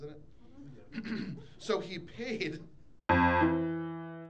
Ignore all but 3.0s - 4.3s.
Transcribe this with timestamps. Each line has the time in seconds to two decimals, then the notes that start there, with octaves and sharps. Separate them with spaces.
3.09 F2
3.41 E3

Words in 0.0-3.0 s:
isn't it? so he paid